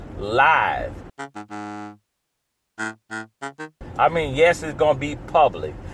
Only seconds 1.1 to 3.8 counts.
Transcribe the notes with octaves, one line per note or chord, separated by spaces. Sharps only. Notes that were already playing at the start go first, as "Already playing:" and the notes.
C#3
G#2
G#2
A2
A2
C#3
D#3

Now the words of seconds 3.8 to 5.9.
I mean, yes, it's gonna be public.